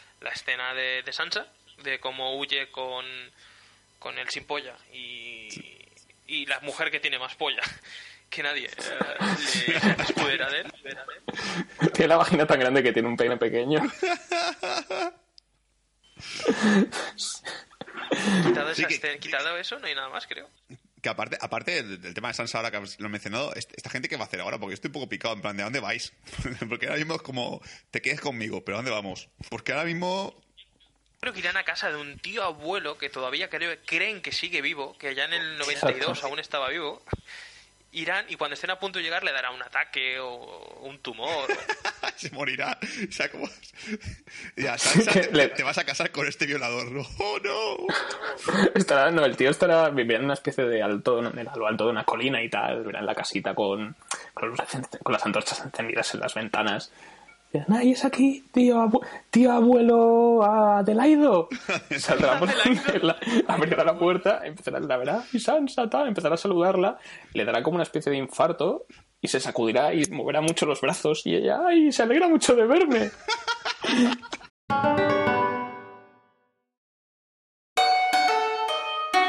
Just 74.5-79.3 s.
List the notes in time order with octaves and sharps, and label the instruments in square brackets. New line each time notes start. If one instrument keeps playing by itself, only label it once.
[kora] C#4
D4
G4
C#5
B3
[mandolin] F#5
F#5
A4
D#5
F#4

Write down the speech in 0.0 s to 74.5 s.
la escena de, de Sansa, de cómo huye con, con el sin polla y, y la mujer que tiene más polla que nadie eh, le escudera de él. Tiene la vagina tan grande que tiene un peine pequeño. Quitado, Sí, esa que- escena- quitado eso, no hay nada más, creo. Que aparte, aparte del, tema de Sansa ahora que lo he mencionado, est- esta gente qué va a hacer ahora, porque estoy un poco picado, en plan, ¿de dónde vais? porque ahora mismo es como, te quedes conmigo, pero ¿a dónde vamos? Porque ahora mismo Creo que irán a casa de un tío abuelo que todavía creo- creen que sigue vivo, que ya en el 92 aún estaba vivo. Irán y cuando estén a punto de llegar le dará un ataque o un tumor. se morirá. O sea, como... Ya, Sansa, te, Le- te vas a casar con este violador. ¿no? ¡Oh, no! Estará, no, el tío estará, vivirá en una especie de alto, en lo alto de una colina y tal, vivirá en la casita con, con, encen- con las antorchas encendidas en las ventanas. Dirán, ¡ay, es aquí, tío, abu- tío abuelo Adelaido! Saldrá por la, abrirá la puerta, empezará, la verá, y Sansa, tal, empezará a saludarla, le dará como una especie de infarto y se sacudirá y moverá mucho los brazos y ella, ¡ay, se alegra mucho de verme!